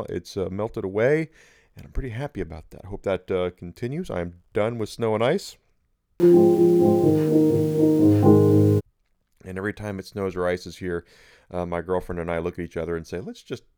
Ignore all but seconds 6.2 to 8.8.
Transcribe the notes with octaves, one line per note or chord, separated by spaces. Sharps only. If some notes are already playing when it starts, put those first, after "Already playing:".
Already playing: F3
G#3 C4
F3
G#3 C4
D#3
A#3 D#4
D#3
A#3 D#4
G#2
D#3 G#3
G#2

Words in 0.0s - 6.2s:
It's uh, melted away, and I'm pretty happy about that. I hope that uh, continues. I'm done with snow and ice.